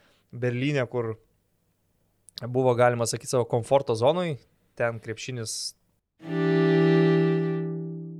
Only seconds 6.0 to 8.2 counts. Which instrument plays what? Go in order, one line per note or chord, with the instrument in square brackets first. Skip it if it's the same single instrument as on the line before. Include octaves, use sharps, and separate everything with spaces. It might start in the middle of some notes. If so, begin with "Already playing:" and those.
[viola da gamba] E3 D4 G4